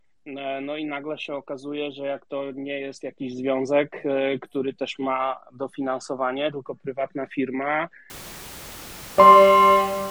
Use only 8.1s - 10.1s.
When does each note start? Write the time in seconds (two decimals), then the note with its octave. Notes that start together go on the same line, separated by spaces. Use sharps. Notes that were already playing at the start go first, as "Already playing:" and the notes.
9.18 G3 D5 C6